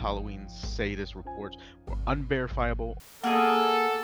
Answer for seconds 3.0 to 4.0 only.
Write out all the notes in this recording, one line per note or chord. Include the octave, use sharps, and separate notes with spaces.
A#3 G#4 A4 D#5 F#5